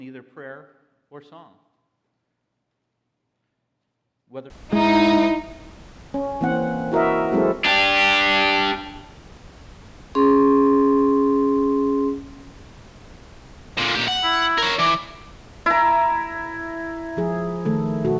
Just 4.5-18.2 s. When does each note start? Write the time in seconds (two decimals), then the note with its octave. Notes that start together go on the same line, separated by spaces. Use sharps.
4.73 G#2 G#3 D#4 E4
6.14 C#4
6.41 E3 A#3 C4 F#5
6.92 E4 F#4 A#4 D#5 E5
7.32 F#3 G#3 C4 E4 A4
7.65 D4 G4
10.15 C#4 G#4 C6
13.78 A#2 D3
13.95 A#2 G4
14.08 F#5
14.23 E4
14.58 A#4 C#5
14.79 E3 D5
15.66 E4 A#5
17.17 F3 G#4
17.65 D#3 A3 A4
18.05 B2 F#4 A4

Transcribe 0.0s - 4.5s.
either prayer or song. Whether